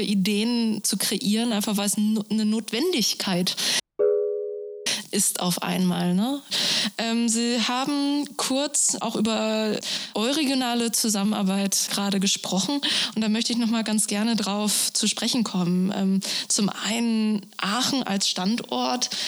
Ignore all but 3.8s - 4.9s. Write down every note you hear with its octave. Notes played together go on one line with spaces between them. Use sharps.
G#4 B4 D5